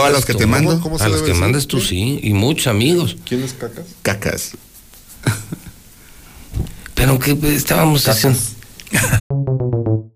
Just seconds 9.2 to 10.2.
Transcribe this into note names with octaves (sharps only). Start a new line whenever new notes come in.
C#3
C3
B2
A#2
A2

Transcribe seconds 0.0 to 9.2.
a los que te mando. ¿Cómo- cómo se a los debe que mandas tú, sí. Y muchos amigos. ¿Quién es Cacas? Cacas. Pero que estábamos haciendo.